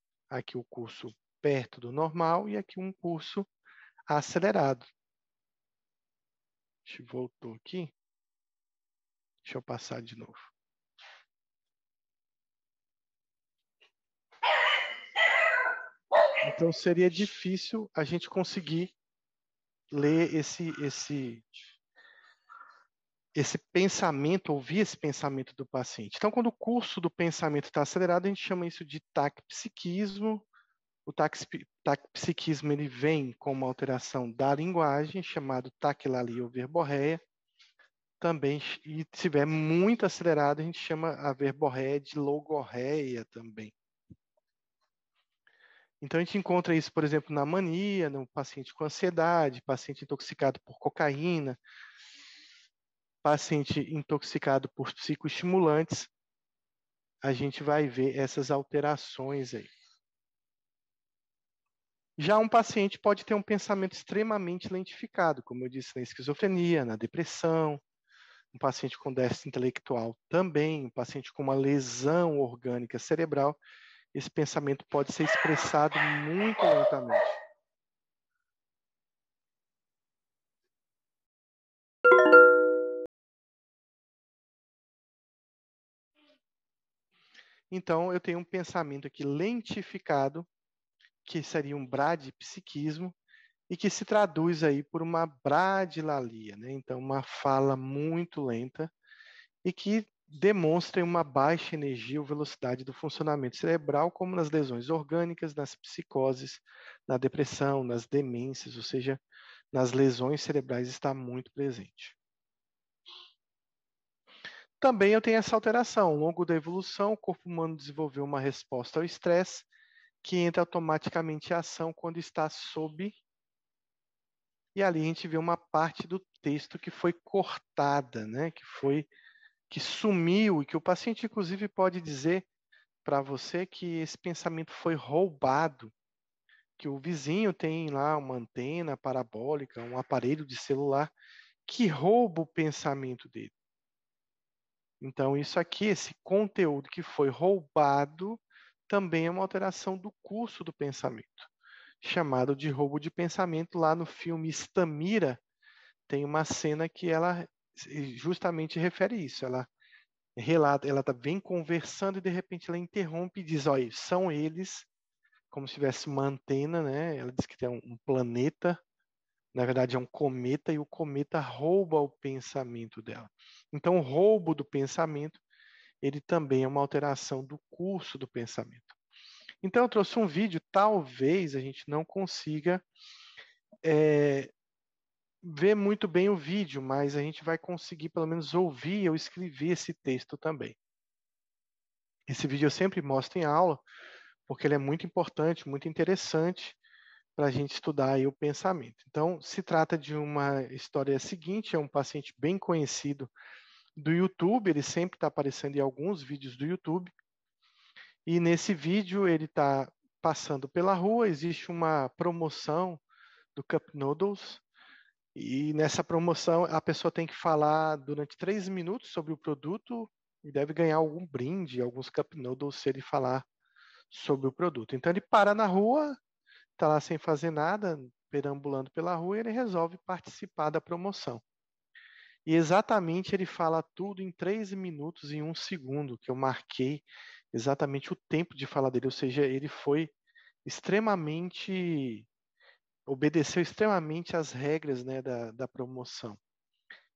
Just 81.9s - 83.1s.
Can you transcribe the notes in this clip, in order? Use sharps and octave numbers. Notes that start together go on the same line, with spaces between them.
B4
F#4
D#5
D#4
B4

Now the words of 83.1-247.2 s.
Então, eu tenho um pensamento aqui lentificado, que seria um bradipsiquismo, e que se traduz aí por uma bradilalia, né? Então, uma fala muito lenta e que demonstrem uma baixa energia ou velocidade do funcionamento cerebral, como nas lesões orgânicas, nas psicoses, na depressão, nas demências, ou seja, nas lesões cerebrais está muito presente. Também eu tenho essa alteração. Ao longo da evolução, o corpo humano desenvolveu uma resposta ao estresse que entra automaticamente em ação quando está sob. E ali a gente vê uma parte do texto que foi cortada, né? que foi que sumiu e que o paciente, inclusive, pode dizer para você que esse pensamento foi roubado, que o vizinho tem lá uma antena parabólica, um aparelho de celular que rouba o pensamento dele. Então, isso aqui, esse conteúdo que foi roubado, também é uma alteração do curso do pensamento, chamado de roubo de pensamento. Lá no filme Estamira, tem uma cena que ela justamente refere isso. Ela relata, ela tá, vem conversando e de repente ela interrompe e diz: olha, são eles, como se tivesse uma antena, né? Ela diz que tem um, planeta, na verdade é um cometa, e o cometa rouba o pensamento dela. Então, o roubo do pensamento, ele também é uma alteração do curso do pensamento. Então, eu trouxe um vídeo, talvez a gente não consiga é, ver muito bem o vídeo, mas a gente vai conseguir pelo menos ouvir eu escrever esse texto também. Esse vídeo eu sempre mostro em aula, porque ele é muito importante, muito interessante para a gente estudar o pensamento. Então, se trata de uma história seguinte, é um paciente bem conhecido do YouTube, ele sempre está aparecendo em alguns vídeos do YouTube, e nesse vídeo ele está passando pela rua, existe uma promoção do Cup Noodles, e nessa promoção, a pessoa tem que falar durante três minutos sobre o produto e deve ganhar algum brinde, alguns cup noodles se ele falar sobre o produto. Então ele para na rua, está lá sem fazer nada, perambulando pela rua, e ele resolve participar da promoção. E exatamente ele fala tudo em três minutos e um segundo, que eu marquei exatamente o tempo de fala dele, ou seja, ele foi extremamente obedeceu extremamente às regras né, da, da promoção.